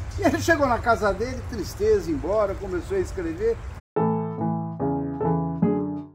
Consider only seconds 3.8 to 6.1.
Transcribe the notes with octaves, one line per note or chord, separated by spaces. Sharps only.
A2 E3 A4
A2 E3
E2 C#3 E3
E2 C#3 E3 A4
F#2 D3 G#4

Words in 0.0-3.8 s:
E ele chegou na casa dele, tristeza embora, começou a escrever